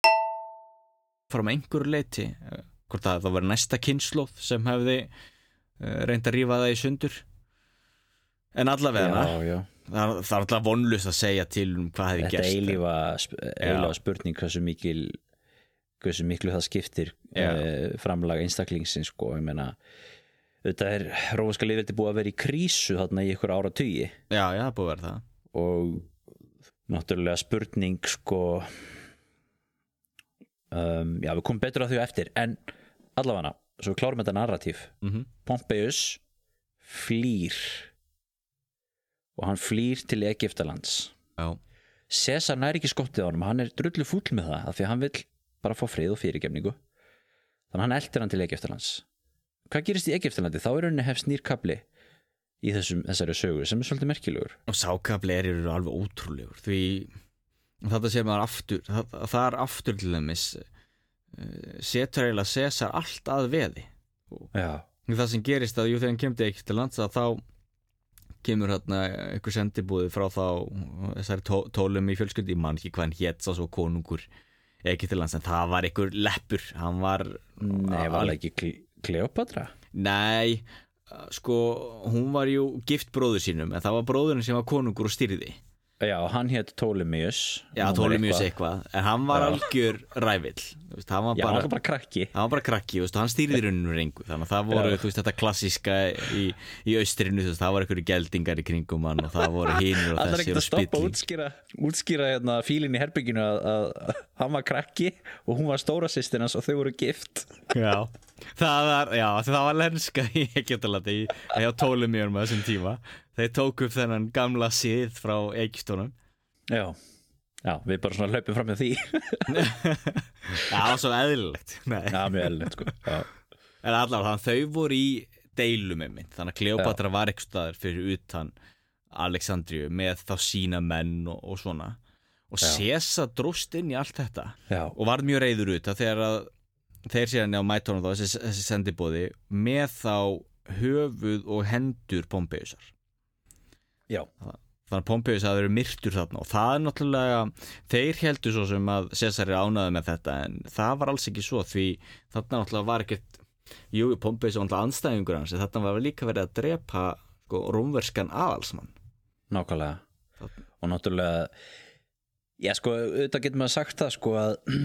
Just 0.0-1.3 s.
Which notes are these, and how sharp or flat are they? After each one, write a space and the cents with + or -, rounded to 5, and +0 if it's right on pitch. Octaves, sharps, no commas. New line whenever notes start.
E5 +0 A5 +20